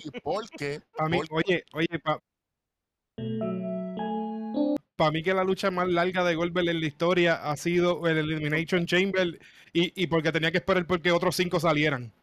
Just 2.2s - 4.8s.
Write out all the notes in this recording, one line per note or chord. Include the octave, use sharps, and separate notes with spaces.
B2 A3
F#3 E5
A3 G#5
C4 D4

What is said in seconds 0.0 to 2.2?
porque. Para mí, porque- oye, oye,